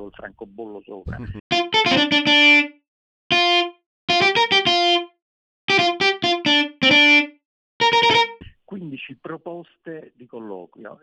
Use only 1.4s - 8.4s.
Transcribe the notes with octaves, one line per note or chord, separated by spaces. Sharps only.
F4
A4
F4
C4
D4
D4
D4
F4
F4
G4
A#4
G4
F4
G4
F4
G4
F4
D4
C4
D4
A#4
A#4
A#4
A4
A#4